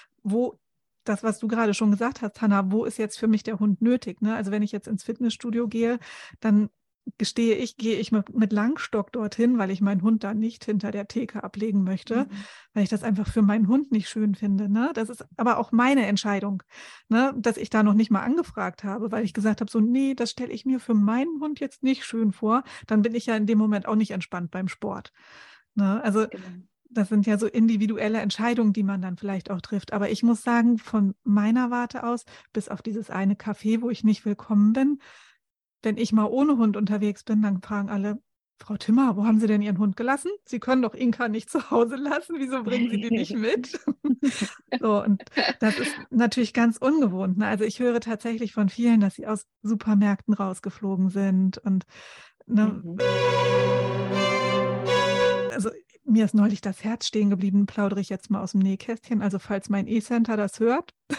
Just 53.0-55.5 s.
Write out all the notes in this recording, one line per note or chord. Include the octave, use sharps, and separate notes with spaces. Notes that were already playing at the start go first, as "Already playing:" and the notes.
Already playing: B2 G3 B4 C#5
C5 D5
B4 C#5